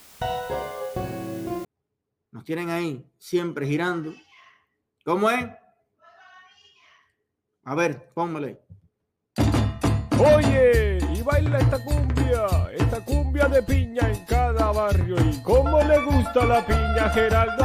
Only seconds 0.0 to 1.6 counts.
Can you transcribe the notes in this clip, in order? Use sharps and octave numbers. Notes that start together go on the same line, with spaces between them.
B4 E5 F#5 A#5
G#4 C5 D5 F#5
A2 C3 F#3 F#4
F4